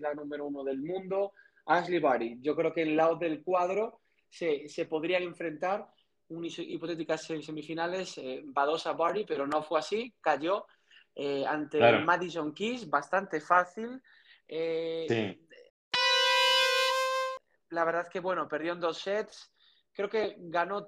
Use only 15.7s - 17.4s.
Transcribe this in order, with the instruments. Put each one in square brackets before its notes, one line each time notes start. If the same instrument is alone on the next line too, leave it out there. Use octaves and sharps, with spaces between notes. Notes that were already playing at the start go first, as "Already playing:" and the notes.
[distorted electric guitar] B4 [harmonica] C5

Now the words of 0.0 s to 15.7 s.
la número uno del mundo, Ashley Barty. Yo creo que el lado del cuadro se, se podrían enfrentar unas hipotéticas semifinales eh, Badosa Barty, pero no fue así, cayó eh, ante Madison Keys, bastante fácil. Eh,